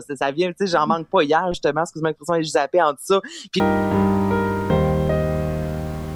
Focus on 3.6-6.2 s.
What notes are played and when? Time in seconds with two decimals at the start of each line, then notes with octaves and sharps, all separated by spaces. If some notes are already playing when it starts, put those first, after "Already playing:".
Already playing: G2 G3 D#4 F4 G4 A#4 D#5
3.91 G2 G3
4.31 A#4
4.70 D#2 D#3 G3 C5
5.09 D#5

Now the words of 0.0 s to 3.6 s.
Ça vient, tu sais, j'en manque pas hier, justement, excuse-moi j'ai zappé en ça. Puis